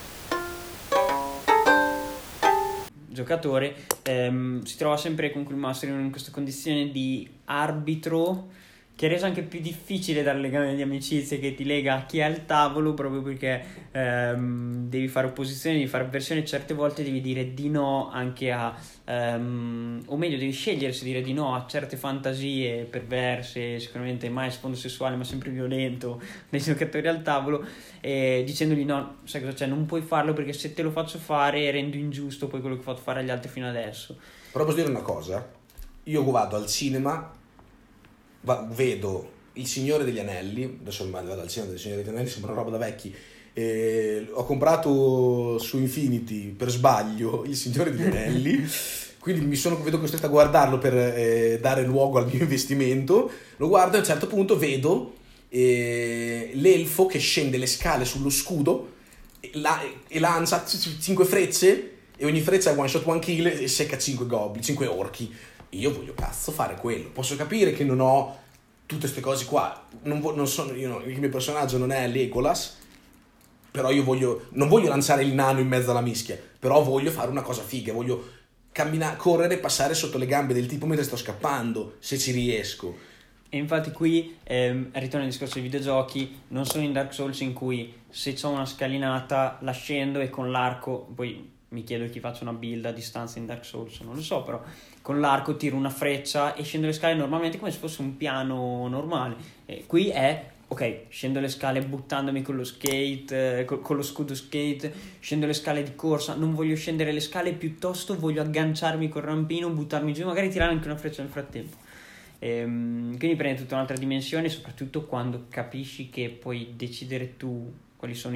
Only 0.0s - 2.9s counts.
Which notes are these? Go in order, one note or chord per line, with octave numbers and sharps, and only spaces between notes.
F4
G3 C#5
C#3
G#4 A4 A#5
G3 D4 C5
G4 G#4 A5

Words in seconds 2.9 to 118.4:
giocatore, ehm, si trova sempre comunque il master in questa condizione di arbitro che è reso anche più difficile dal legame di amicizia che ti lega a chi è al tavolo proprio perché ehm, devi fare opposizione, devi fare avversione, certe volte devi dire di no anche a, ehm, o meglio devi scegliere se dire di no a certe fantasie perverse, sicuramente mai sfondo sessuale ma sempre violento dei giocatori al tavolo e dicendogli no, sai cosa c'è, non puoi farlo perché se te lo faccio fare rendo ingiusto poi quello che ho fatto fare agli altri fino adesso. Però posso dire una cosa, io vado al cinema, va- vedo Il Signore degli Anelli, adesso ormai vado al cinema del Signore degli Anelli, sembra una roba da vecchi, e ho comprato su Infinity per sbaglio Il Signore degli Anelli, quindi mi sono, vedo costretto a guardarlo per eh, dare luogo al mio investimento, lo guardo e a un certo punto vedo eh, l'elfo che scende le scale sullo scudo e, la- e lancia 5 frecce e ogni freccia è one shot one kill e secca 5 goblin, 5 orchi. Io voglio cazzo fare quello. Posso capire che non ho tutte queste cose qua. Non, vo- non sono, no- il mio personaggio non è Legolas. Però io voglio. Non voglio lanciare il nano in mezzo alla mischia. Però voglio fare una cosa figa. Voglio cammina- correre e passare sotto le gambe del tipo mentre sto scappando. Se ci riesco. E infatti qui ehm, ritorno al discorso dei videogiochi, non sono in Dark Souls in cui se c'ho una scalinata la scendo e con l'arco, poi mi chiedo chi faccia una build a distanza in Dark Souls, non lo so, però con l'arco tiro una freccia e scendo le scale normalmente come se fosse un piano normale. E qui è, ok, scendo le scale buttandomi con lo skate, eh, col- con lo scudo skate, scendo le scale di corsa, non voglio scendere le scale, piuttosto voglio agganciarmi col rampino, buttarmi giù, magari tirare anche una freccia nel frattempo. Ehm, quindi prende tutta un'altra dimensione, soprattutto quando capisci che puoi decidere tu quali sono